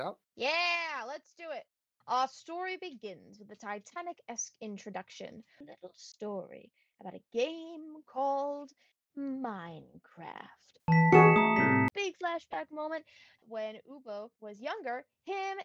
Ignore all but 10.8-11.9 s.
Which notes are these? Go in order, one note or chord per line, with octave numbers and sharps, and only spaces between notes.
E3 A5 B6
E3 F#4 G#4 C#7 E7
A3 A#5 D#6
A2 C3 G3 B6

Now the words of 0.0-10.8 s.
out. Yeah, let's do it. Our story begins with a Titanic esque introduction. A little story about a game called Minecraft.